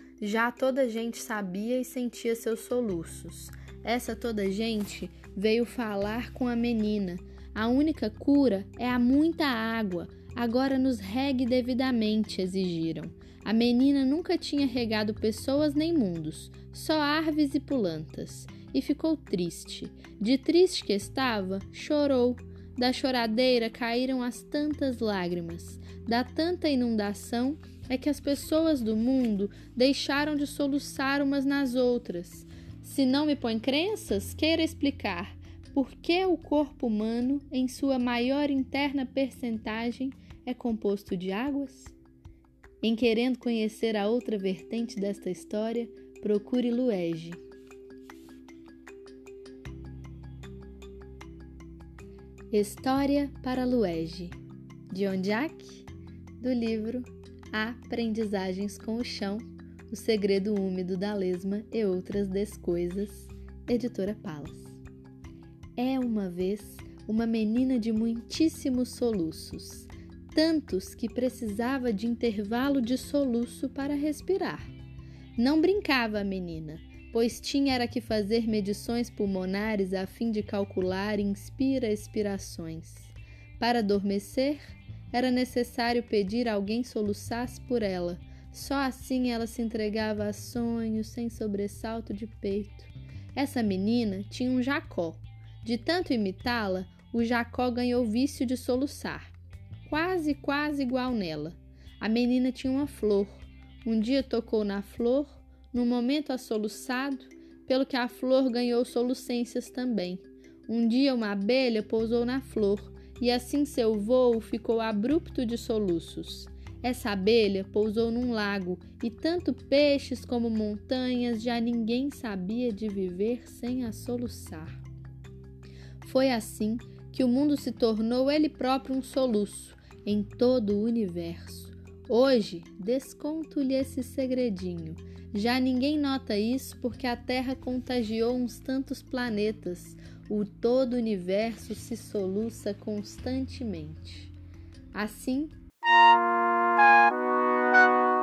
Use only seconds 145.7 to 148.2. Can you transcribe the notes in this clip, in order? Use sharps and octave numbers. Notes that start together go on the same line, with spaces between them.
A#3 F4 A#5
G#5
B3 D#4 F#4
F#5